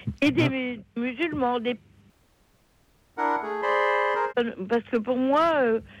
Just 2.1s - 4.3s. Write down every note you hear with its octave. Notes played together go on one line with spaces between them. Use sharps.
D4 E4 A#4 F#5
A3 G#4
G#4 C5 D5 B5 C6
G#4 A#4 C5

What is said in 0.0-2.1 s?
Et des musulmans, des